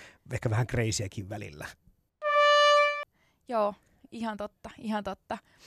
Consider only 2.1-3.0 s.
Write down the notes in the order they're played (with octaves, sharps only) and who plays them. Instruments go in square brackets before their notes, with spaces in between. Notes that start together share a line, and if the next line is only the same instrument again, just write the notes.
[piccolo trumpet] D5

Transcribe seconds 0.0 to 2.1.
ehkä vähän kreisiäkin välillä.